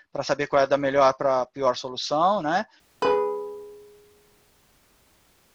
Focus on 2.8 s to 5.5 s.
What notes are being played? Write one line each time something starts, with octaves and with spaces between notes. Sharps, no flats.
G#4 B4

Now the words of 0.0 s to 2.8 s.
para saber qual é da melhor para a pior solução, né?